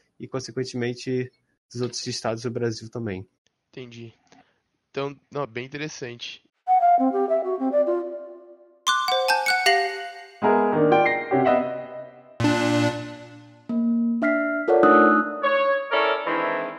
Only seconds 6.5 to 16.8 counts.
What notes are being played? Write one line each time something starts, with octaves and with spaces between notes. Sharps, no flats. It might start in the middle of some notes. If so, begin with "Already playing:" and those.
F#5
F5
C4
G4
E5
F#4
C4
D5
F4
C6 D6 F#6
C5 F#5
G#5 A5 G6
F#5 F#6 C#7
G4 F5 A#6 C7 F#7
G#3 B3 G#4 A#4 E5
D#3 A#3 D4
F4 D5 G5
A#6 C7
C3 C#4 F#4 G4
B3 D#5 E5 F#5
A#2 D4
A#3
D4 E5 F6 B6 C7
F4 A4 A#4 C#5 D5 F#5
A3 D4 D#4 D#6 E6 F#6
C#5
C#4 E4 A4 A#4 C#5 D5
D#3 E3 G#3 C4 D4 E4